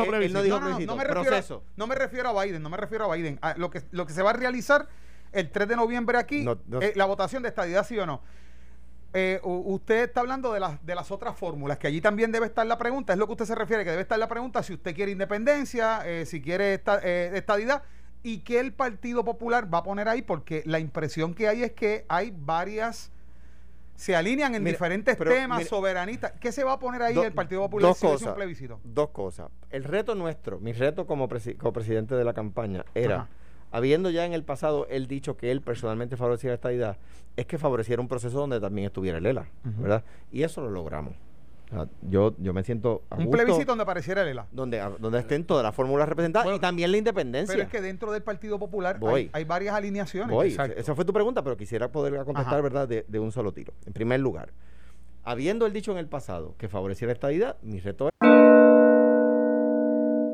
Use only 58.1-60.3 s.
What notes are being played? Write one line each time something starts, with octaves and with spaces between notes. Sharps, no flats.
A#3 D4 B4 D#5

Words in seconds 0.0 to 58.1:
él no plebiscito. dijo no, no, no, plebiscito, no me refiero, proceso. no me refiero a Biden, no me refiero a Biden. A lo, que, lo que se va a realizar el 3 de noviembre aquí, No, no. eh, la votación de estadidad, sí o no. Eh, usted está hablando de las, de las otras fórmulas, que allí también debe estar la pregunta, es lo que usted se refiere, que debe estar la pregunta si usted quiere independencia, eh, si quiere esta, eh, estadidad, y que el Partido Popular va a poner ahí, porque la impresión que hay es que hay varias se alinean en Mira, diferentes pero, temas mira, soberanistas. ¿Qué se va a poner ahí Do- el Partido Popular dos si cosas, un plebiscito? Dos cosas. El reto nuestro, mi reto como, presi- como presidente de la campaña era, Ajá. Habiendo ya en el pasado él dicho que él personalmente favorecía esta idea, es que favoreciera un proceso donde también estuviera el ELA. ¿verdad? Y eso lo logramos. O sea, yo, yo me siento a Un gusto plebiscito donde apareciera el ELA. donde, donde estén todas las fórmulas representadas Bueno, y también la independencia. Pero es que dentro del Partido Popular hay, hay varias alineaciones. Voy, esa fue tu pregunta, pero quisiera poder contestar, Ajá. ¿verdad?, de, de un solo tiro. En primer lugar, habiendo él dicho en el pasado que favoreciera esta idea, mi reto